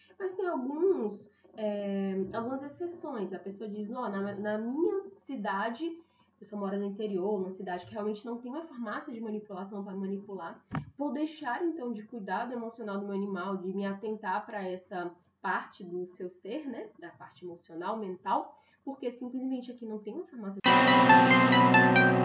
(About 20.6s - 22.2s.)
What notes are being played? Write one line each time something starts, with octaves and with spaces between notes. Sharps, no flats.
B2 F#3 C4 B5
B5
A5
C6
B5
A5
G5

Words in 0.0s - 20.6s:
Mas tem alguns, é, algumas exceções. A pessoa diz, na, na minha cidade pessoa mora no interior, numa cidade que realmente não tem uma farmácia de manipulação para manipular, vou deixar então de cuidado emocional do meu animal, de me atentar para essa parte do seu ser, né, da parte emocional, mental, porque simplesmente aqui não tem uma farmácia